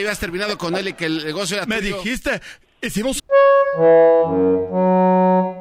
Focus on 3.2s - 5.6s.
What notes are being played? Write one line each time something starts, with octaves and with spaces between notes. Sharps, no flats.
C#5
E3
F#2
F#3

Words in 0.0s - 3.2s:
ya habías terminado con él y que el negocio era Me tuyo. dijiste, hicimos